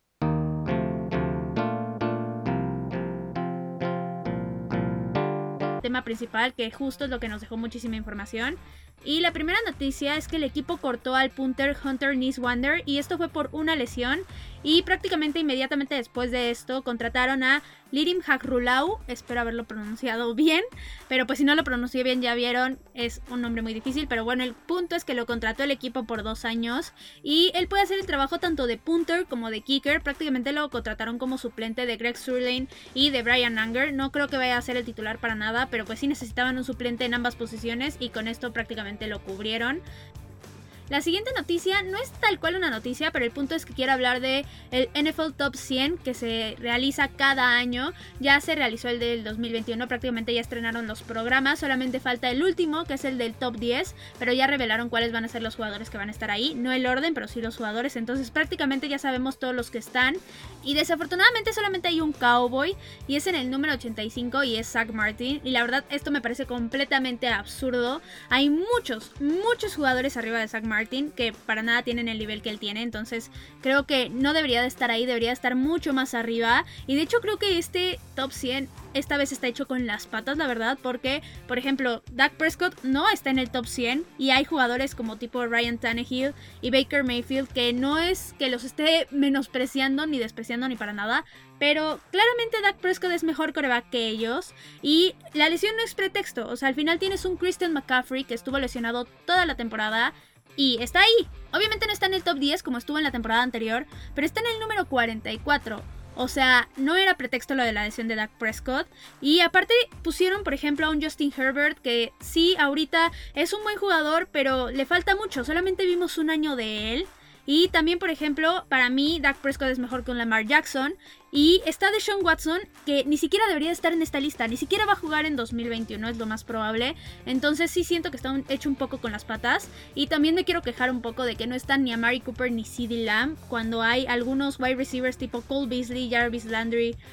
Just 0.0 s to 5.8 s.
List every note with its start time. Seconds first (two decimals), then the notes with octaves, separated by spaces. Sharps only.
0.22 D#2 D#3 A#3 D#4
0.66 D2 C3 F3 A3
1.11 D2 C3 F3 A3
1.56 A#2 A3 D4 F4
2.01 A#2 A3 D4 F4
2.46 C2 C3 F3 A#3
2.91 C2 C3 F3 A#3
3.35 C3 F3 C4 F4
3.81 C3 F3 C4 F4
4.25 C2 A#2 F3
4.71 C2 A#2 F3
5.15 D3 G3 D4 F4
5.60 D3 G3 D4 F4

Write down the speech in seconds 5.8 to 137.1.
tema principal que justo es lo que nos dejó muchísima información. Y la primera noticia es que el equipo cortó al punter Hunter Wander y esto fue por una lesión. Y prácticamente inmediatamente después de esto contrataron a Lirim Hakrulau, espero haberlo pronunciado bien, pero pues si no lo pronuncié bien ya vieron, es un nombre muy difícil, pero bueno, el punto es que lo contrató el equipo por dos años y él puede hacer el trabajo tanto de punter como de kicker, prácticamente lo contrataron como suplente de Greg Surlane y de Brian Anger, no creo que vaya a ser el titular para nada, pero pues sí necesitaban un suplente en ambas posiciones y con esto prácticamente lo cubrieron. La siguiente noticia no es tal cual una noticia, pero el punto es que quiero hablar de el NFL Top 100 que se realiza cada año. Ya se realizó el del 2021, prácticamente ya estrenaron los programas, solamente falta el último, que es el del Top 10, pero ya revelaron cuáles van a ser los jugadores que van a estar ahí, no el orden, pero sí los jugadores, entonces prácticamente ya sabemos todos los que están. Y desafortunadamente solamente hay un cowboy y es en el número 85 y es Zach Martin. Y la verdad esto me parece completamente absurdo. Hay muchos, muchos jugadores arriba de Zach Martin que para nada tienen el nivel que él tiene. Entonces creo que no debería de estar ahí, debería estar mucho más arriba. Y de hecho creo que este top 100 esta vez está hecho con las patas, la verdad, porque, por ejemplo, Dak Prescott no está en el top 100 y hay jugadores como tipo Ryan Tannehill y Baker Mayfield que no es que los esté menospreciando ni despreciando ni para nada, pero claramente Dak Prescott es mejor coreback que ellos y la lesión no es pretexto, o sea, al final tienes un Christian McCaffrey que estuvo lesionado toda la temporada y está ahí. Obviamente no está en el top 10 como estuvo en la temporada anterior, pero está en el número 44. O sea, no era pretexto lo de la lesión de Dak Prescott. Y aparte pusieron, por ejemplo, a un Justin Herbert que sí, ahorita es un buen jugador, pero le falta mucho. Solamente vimos un año de él. Y también, por ejemplo, para mí, Dak Prescott es mejor que un Lamar Jackson. Y está de Sean Watson, que ni siquiera debería estar en esta lista, ni siquiera va a jugar en 2021, es lo más probable. Entonces sí siento que está hecho un poco con las patas. Y también me quiero quejar un poco de que no están ni a Mary Cooper ni CeeDee Lamb, cuando hay algunos wide receivers tipo Cole Beasley, Jarvis Landry,